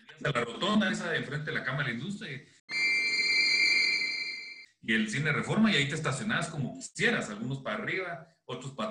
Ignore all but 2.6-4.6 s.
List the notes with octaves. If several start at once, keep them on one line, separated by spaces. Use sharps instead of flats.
C7 D7